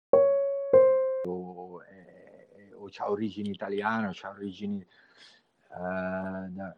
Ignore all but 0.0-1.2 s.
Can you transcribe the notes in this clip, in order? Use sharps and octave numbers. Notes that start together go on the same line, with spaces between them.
C#5
C5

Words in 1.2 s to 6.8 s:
o, è, o ha origini italiane o ha origini eh, da,